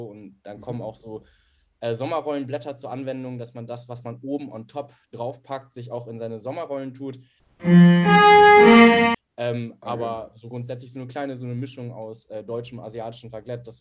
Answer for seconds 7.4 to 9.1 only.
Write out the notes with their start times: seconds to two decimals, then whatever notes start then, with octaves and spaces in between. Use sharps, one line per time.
7.63 F3
8.07 G#4
8.62 A#3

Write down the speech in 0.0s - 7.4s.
Und dann mhm. kommen auch so äh, Sommerrollenblätter zur Anwendung, dass man das, was man oben on top draufpackt, sich auch in seine Sommerrollen tut.